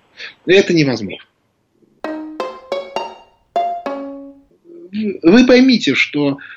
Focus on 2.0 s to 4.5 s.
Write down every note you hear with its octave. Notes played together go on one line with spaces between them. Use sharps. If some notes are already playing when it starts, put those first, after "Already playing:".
D#4
C5
C#5
A#5
F5
C#4